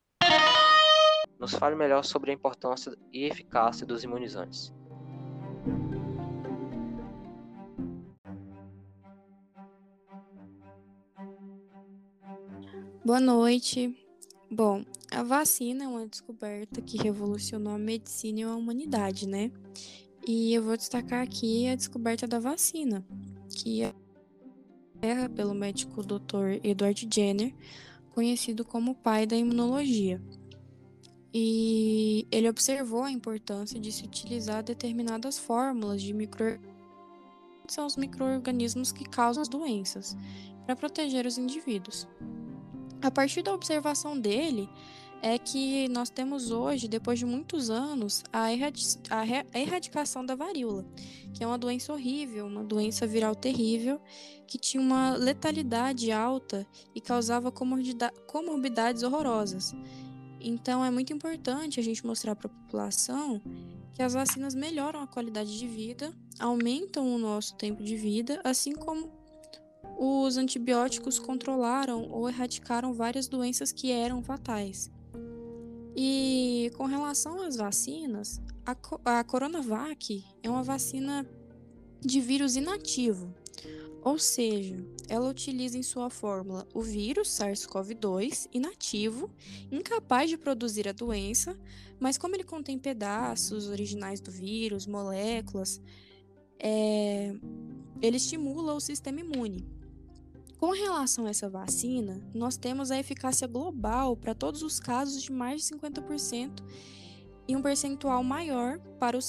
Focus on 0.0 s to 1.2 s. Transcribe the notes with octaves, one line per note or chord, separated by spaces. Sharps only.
F4
D#4
D#5
B4
D#5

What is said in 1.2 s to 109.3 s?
Nos fale melhor sobre a importância e eficácia dos imunizantes. Boa noite. Bom, a vacina é uma descoberta que revolucionou a medicina e a humanidade, né? E eu vou destacar aqui a descoberta da vacina, que é pelo médico Dr. Edward Jenner, conhecido como pai da imunologia e ele observou a importância de se utilizar determinadas fórmulas de micro são os microorganismos que causam as doenças para proteger os indivíduos. A partir da observação dele, é que nós temos hoje, depois de muitos anos, a, a erradicação da varíola, que é uma doença horrível, uma doença viral terrível, que tinha uma letalidade alta e causava comorbidades horrorosas. Então é muito importante a gente mostrar para a população que as vacinas melhoram a qualidade de vida, aumentam o nosso tempo de vida, assim como os antibióticos controlaram ou erradicaram várias doenças que eram fatais. E com relação às vacinas, a, a Coronavac é uma vacina de vírus inativo, ou seja, ela utiliza em sua fórmula o vírus SARS-CoV-2 inativo, incapaz de produzir a doença, mas como ele contém pedaços originais do vírus, moléculas, é, ele estimula o sistema imune. Com relação a essa vacina, nós temos a eficácia global para todos os casos de mais de 50% e um percentual maior para os